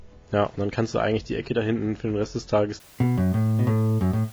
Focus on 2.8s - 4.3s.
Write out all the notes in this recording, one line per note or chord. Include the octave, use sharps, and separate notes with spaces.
B2
F#2
A2
B2
A2
F#2
A2